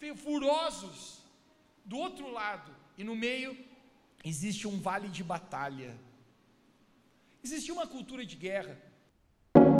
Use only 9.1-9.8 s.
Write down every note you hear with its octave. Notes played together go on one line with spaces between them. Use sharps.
D#3 F#3 A#3 C#4